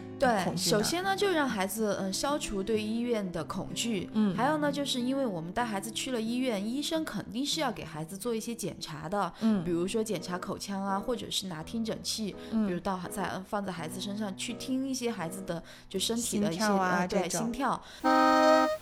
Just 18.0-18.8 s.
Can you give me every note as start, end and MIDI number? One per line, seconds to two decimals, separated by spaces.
18.04 18.65 60
18.04 18.65 63
18.04 18.73 75